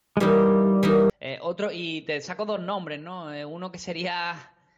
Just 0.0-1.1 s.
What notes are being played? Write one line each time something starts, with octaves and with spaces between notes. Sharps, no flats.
G#3
E3 G3 A#3 D#4
E3 A#3 D#4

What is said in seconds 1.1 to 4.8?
Otro, y te saco dos nombres, ¿no? Uno que sería,